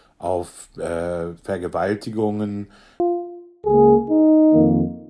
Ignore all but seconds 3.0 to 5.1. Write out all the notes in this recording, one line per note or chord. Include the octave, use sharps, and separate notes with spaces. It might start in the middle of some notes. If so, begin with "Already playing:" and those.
Already playing: F4
C#2 C#3 A#3 G#4
D#4
F2 D#3 A#3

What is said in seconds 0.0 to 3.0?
auf äh, Vergewaltigungen.